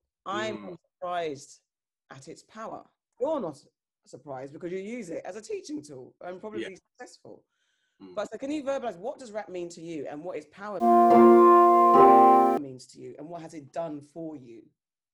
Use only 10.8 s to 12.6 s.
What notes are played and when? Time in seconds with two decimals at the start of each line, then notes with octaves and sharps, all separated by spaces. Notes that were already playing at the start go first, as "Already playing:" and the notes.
Already playing: A#3 F4 C5
11.10 A#3 F4 C5 F5
11.94 C4 G4 A#4 D5